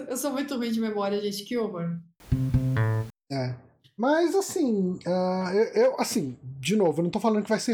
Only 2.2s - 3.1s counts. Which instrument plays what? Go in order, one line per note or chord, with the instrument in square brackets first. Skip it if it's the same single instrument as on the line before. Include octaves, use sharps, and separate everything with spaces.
[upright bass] C3
C3
A2